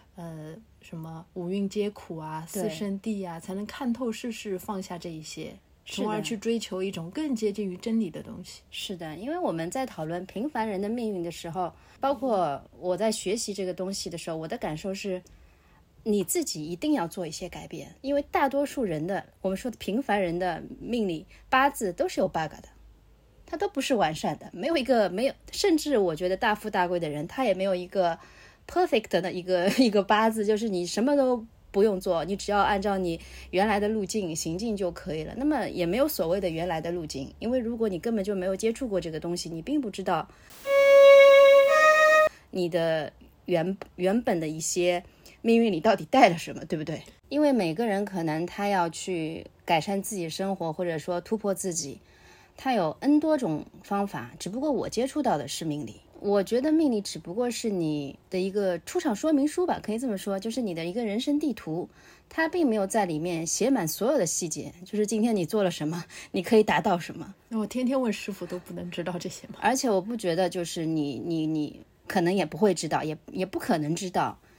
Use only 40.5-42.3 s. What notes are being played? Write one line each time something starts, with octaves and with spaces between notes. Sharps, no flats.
C#5
D#5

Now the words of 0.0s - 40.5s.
呃什么五蕴皆苦啊，四圣谛啊，才能看透世事，放下这一些，从而去追求一种更接近于真理的东西。是的，因为我们在讨论平凡人的命运的时候，包括我在学习这个东西的时候，我的感受是，你自己一定要做一些改变，因为大多数人的我们说的平凡人的命里八字都是有 bug 的，它都不是完善的，没有一个没有，甚至我觉得大富大贵的人，他也没有一个 perfect 的一个一个八字，就是你什么都。不用做，你只要按照你原来的路径行进就可以了。那么也没有所谓的原来的路径，因为如果你根本就没有接触过这个东西，你并不知道